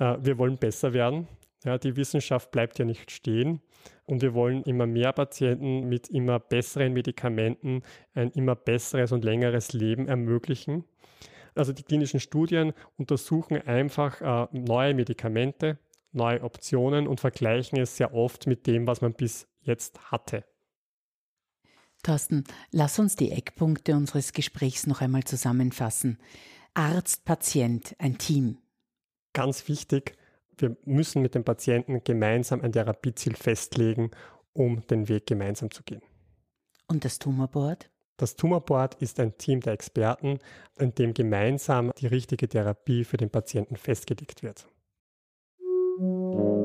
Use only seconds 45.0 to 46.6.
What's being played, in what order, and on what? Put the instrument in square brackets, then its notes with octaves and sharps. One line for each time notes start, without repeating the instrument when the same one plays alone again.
[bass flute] F#4
F#3
[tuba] G#2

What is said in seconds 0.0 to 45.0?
Äh, wir wollen besser werden. Ja, die Wissenschaft bleibt ja nicht stehen und wir wollen immer mehr Patienten mit immer besseren Medikamenten ein immer besseres und längeres Leben ermöglichen. Also die klinischen Studien untersuchen einfach äh, neue Medikamente, neue Optionen und vergleichen es sehr oft mit dem, was man bis jetzt hatte. Thorsten, lass uns die Eckpunkte unseres Gesprächs noch einmal zusammenfassen. Arzt, Patient, ein Team. Ganz wichtig, wir müssen mit dem Patienten gemeinsam ein Therapieziel festlegen, um den Weg gemeinsam zu gehen. Und das Tumorboard? Das Tumorboard ist ein Team der Experten, in dem gemeinsam die richtige Therapie für den Patienten festgelegt wird.